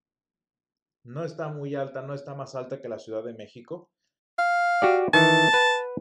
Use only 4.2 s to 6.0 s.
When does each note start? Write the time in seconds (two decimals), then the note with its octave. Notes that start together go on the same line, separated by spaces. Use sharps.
4.39 F5
4.82 F#4 G4 D5
5.14 D#3 E3 A5
5.54 B4 F#5